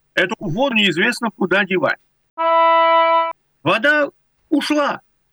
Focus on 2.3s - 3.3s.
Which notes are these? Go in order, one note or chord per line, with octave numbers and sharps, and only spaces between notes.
E4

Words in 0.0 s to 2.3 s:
Эту воду неизвестно куда девать.